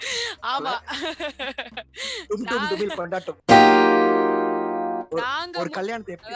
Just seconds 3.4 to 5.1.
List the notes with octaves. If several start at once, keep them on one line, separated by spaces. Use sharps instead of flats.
F#3 A#3 D#4 F4 G4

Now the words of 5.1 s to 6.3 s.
ஒரு- நாங்க கல்யாணத்தை எப்படி.